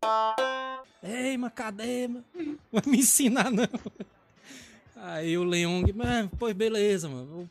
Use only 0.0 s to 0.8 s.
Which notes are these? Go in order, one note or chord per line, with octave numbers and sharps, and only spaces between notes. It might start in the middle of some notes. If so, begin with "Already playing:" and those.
A3
C4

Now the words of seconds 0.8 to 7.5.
Ei, mas cadê, mano? Vai me ensinar, não. Aí o Leong, mas, pois beleza, mano.